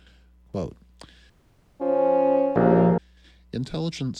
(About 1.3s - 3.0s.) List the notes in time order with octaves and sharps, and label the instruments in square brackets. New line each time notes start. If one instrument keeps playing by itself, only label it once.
[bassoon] F3 [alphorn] C#4
[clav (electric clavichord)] A#1 [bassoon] D#2 [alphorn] A#3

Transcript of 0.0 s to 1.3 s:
Quote,